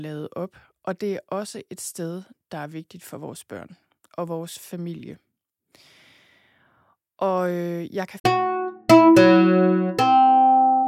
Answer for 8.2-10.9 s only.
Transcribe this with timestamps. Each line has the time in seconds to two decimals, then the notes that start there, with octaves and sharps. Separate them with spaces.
8.25 F#4
8.90 E4
9.17 F#3
9.99 C4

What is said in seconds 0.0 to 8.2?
lade op. Og det er også et sted, der er vigtigt for vores børn og vores familie. Og øh, jeg kan